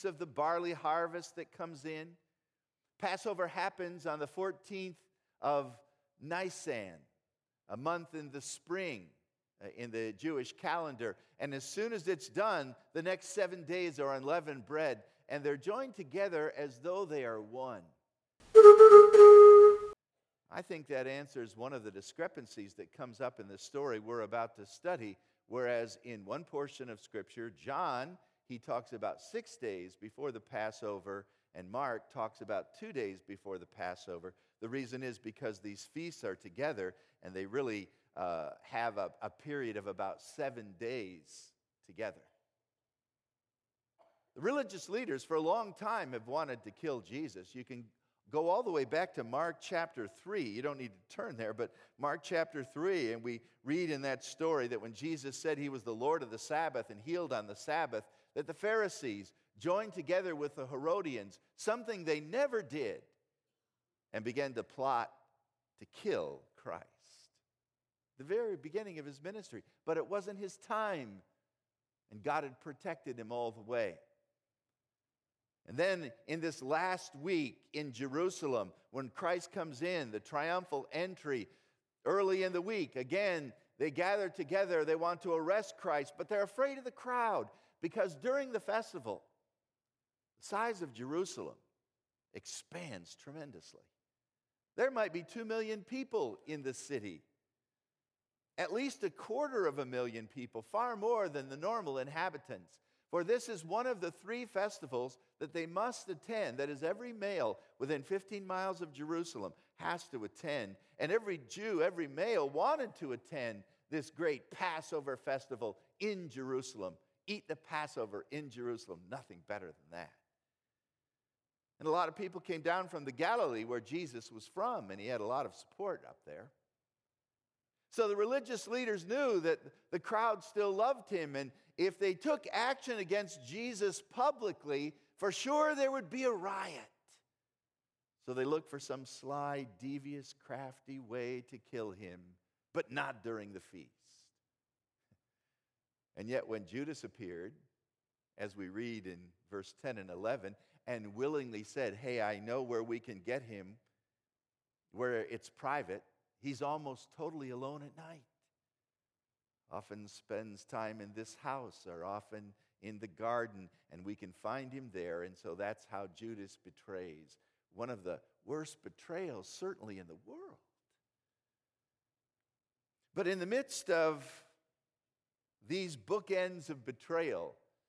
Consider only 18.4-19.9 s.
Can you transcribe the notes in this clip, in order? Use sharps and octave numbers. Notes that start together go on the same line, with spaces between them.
A4
G#4
A4
G#4
A4
G#4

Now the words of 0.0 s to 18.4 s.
of the barley harvest that comes in. Passover happens on the 14th of Nisan, a month in the spring uh, in the Jewish calendar. And as soon as it's done, the next seven days are unleavened bread, and they're joined together as though they are one.